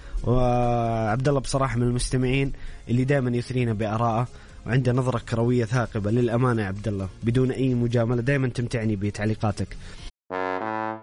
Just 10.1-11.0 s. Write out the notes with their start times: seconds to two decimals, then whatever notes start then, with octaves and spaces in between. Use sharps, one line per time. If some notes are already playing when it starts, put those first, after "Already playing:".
10.31 F#2
10.61 A2